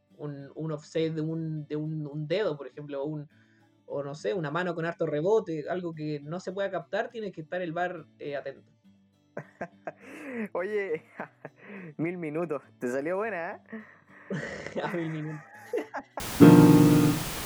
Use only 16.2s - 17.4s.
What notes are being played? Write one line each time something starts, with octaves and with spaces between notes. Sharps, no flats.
B2 D3 D#3 F3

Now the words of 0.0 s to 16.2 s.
Un, un offset de, un, de un, un dedo, por ejemplo, o un, o no sé, una mano con harto rebote, algo que no se pueda captar, tiene que estar el VAR eh, atento. Oye, mil minutos. Te salió buena, ¿eh? A mil minutos.